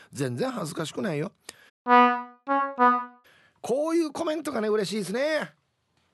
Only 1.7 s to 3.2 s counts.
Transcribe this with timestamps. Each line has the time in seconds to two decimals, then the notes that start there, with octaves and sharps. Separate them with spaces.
1.89 B3
2.49 C#4
2.79 B3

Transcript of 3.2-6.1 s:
こういうコメントがね嬉しいですね。